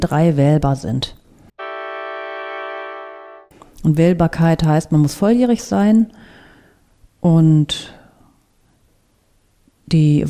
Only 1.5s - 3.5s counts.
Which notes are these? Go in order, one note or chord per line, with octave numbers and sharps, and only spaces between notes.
E4 F#4 G4 A4 D5 E5